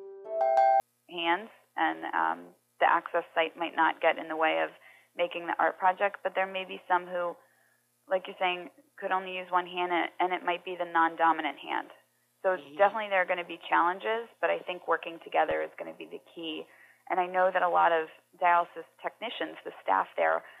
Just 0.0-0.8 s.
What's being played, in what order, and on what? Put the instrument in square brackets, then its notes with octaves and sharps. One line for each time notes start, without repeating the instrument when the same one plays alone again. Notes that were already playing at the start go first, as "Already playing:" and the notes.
Already playing: [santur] G3 G4
A3 E4 A4 E5
[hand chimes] G5
G5